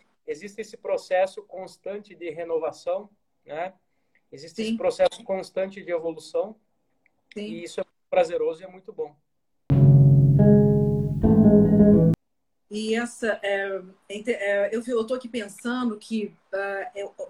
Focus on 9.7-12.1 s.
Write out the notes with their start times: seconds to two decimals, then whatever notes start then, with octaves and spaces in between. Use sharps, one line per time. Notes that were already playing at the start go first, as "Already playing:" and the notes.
Already playing: G#1 F#2 C#3
10.39 G#3
11.23 A1 G#2 A3
11.44 G#3
11.65 G#3
11.79 G#3
11.94 E3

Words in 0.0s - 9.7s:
existe esse processo constante de renovação, né? Existe Sim. esse processo constante de evolução Sim. e isso é prazeroso e é muito bom.